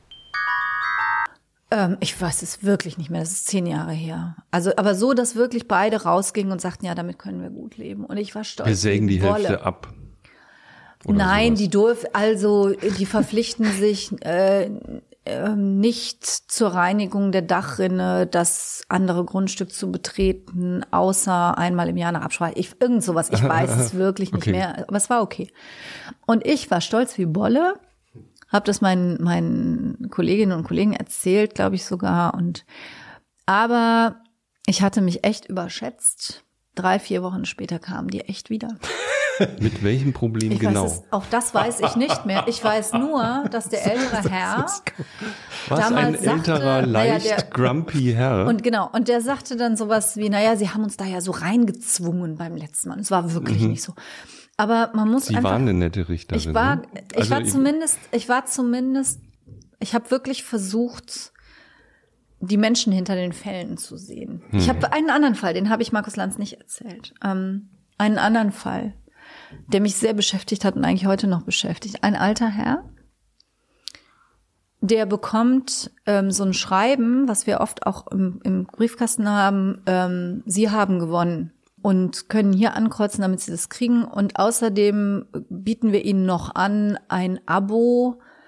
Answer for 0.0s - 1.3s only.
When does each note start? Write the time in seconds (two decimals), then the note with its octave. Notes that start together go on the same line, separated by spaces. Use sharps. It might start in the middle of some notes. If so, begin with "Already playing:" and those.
0.11 G7
0.34 D6 D#6 F#6 G#6 A#6 C#7
0.47 B5 C#6 F#6 A6 A#6
0.61 D#6
0.81 D#6 E6 G6 B6 C7
0.98 A5 A#5 D#6 G6 A#6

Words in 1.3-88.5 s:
Ähm, ich weiß es wirklich nicht mehr, das ist zehn Jahre her. Also, aber so, dass wirklich beide rausgingen und sagten, ja, damit können wir gut leben. Und ich war stolz. Wir sägen die. Hälfte ab. Nein, sowas. die dürfen, also die verpflichten sich äh, ähm, nicht zur Reinigung der Dachrinne das andere Grundstück zu betreten, außer einmal im Jahr eine Absprache. Ich, irgend sowas. Ich weiß es wirklich nicht okay. mehr, aber es war okay. Und ich war stolz wie Bolle, habe das meinen, meinen Kolleginnen und Kollegen erzählt, glaube ich sogar. Und aber ich hatte mich echt überschätzt. Drei, vier Wochen später kamen die echt wieder. Mit welchem Problem ich genau? Es, auch das weiß ich nicht mehr. Ich weiß nur, dass der ältere Herr Was damals ein sagte, älterer, leicht naja, der, grumpy Herr. Und genau, und der sagte dann sowas wie, naja, sie haben uns da ja so reingezwungen beim letzten Mal. Es war wirklich mhm. nicht so. Aber man muss Sie einfach, waren eine nette Richterin. Ich war, ne? ich also war ich, zumindest, ich war zumindest, ich habe wirklich versucht, die Menschen hinter den Fällen zu sehen. Mhm. Ich habe einen anderen Fall, den habe ich Markus Lanz nicht erzählt. Ähm, einen anderen Fall der mich sehr beschäftigt hat und eigentlich heute noch beschäftigt. Ein alter Herr, der bekommt ähm, so ein Schreiben, was wir oft auch im, im Briefkasten haben, ähm, Sie haben gewonnen. und können hier ankreuzen, damit sie das kriegen. Und außerdem bieten wir ihnen noch an ein Abo.